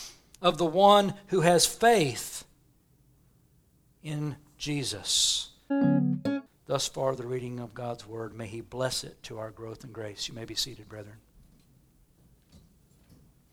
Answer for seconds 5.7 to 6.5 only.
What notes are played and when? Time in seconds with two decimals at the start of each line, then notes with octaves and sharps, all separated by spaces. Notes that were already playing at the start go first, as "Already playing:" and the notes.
Already playing: C#4
5.82 D3 F#3 B3
6.25 C#4